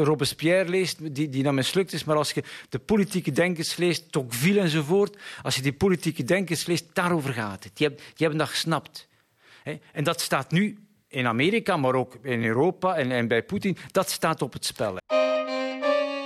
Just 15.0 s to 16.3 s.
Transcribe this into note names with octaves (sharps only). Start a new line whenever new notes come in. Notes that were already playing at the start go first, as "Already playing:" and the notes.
C4 D#5
C4
C#4 D5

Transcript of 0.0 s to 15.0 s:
Robespierre leest, die, die dan mislukt is, maar als je de politieke denkers leest, Tocqueville enzovoort, als je die politieke denkers leest, daarover gaat het. Die, hebben, die hebben dat gesnapt. En dat staat nu in Amerika, maar ook in Europa en, en bij Poetin, dat staat op het spel.